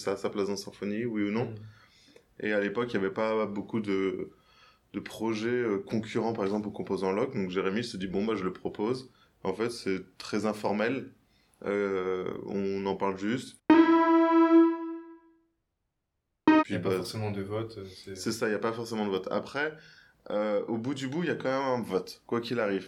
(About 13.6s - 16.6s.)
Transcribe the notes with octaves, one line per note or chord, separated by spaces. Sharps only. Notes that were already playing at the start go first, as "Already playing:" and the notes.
D#4
E4
D#4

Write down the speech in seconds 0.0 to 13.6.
ça a sa place dans Symfony, oui ou non? Hmm. Et à l'époque, il n'y avait pas beaucoup de de projets euh, concurrents, par exemple, au composant lock. Donc Jérémy se dit bon, bah, je le propose. En fait, c'est très informel. Euh, on en parle juste.